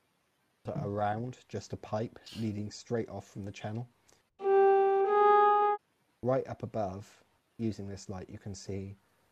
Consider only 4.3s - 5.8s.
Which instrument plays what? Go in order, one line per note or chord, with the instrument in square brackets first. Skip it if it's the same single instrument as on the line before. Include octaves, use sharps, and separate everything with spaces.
[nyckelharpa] G4
G#4